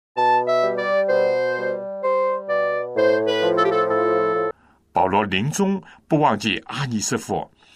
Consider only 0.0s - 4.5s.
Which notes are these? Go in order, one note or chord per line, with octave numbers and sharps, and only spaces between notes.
B2 A5
E5
G3
D5
B2 C5
G3
G3 C5
B2 D5
A2 C5
B4
F3
A4
G4
A4
A2 A4
A2